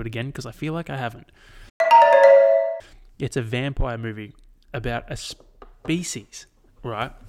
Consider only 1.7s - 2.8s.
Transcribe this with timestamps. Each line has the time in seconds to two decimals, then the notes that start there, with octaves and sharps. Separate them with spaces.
1.80 E5
1.91 A#5
2.02 D5
2.13 C#5
2.24 E5